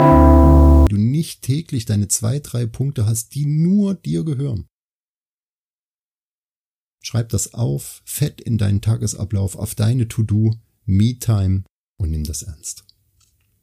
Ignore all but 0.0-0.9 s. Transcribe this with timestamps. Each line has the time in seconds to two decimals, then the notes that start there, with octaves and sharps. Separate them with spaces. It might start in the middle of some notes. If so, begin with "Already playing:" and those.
Already playing: D3 C4 E4
0.12 D2
0.43 D2